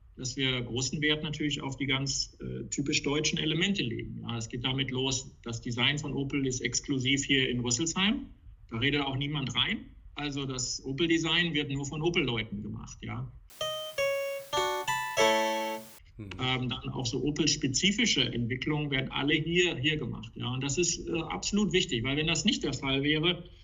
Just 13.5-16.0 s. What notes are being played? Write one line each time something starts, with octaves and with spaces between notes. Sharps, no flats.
D#5
C#5
D4 F#4
A5 B5
A3 E4 A4 C#5 E5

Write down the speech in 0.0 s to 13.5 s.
Dass wir großen Wert natürlich auf die ganz äh, typisch deutschen Elemente legen. Ja, es geht damit los, das Design von Opel ist exklusiv hier in Rüsselsheim. Da redet auch niemand rein. Also das Opel-Design wird nur von Opel-Leuten gemacht. Ja.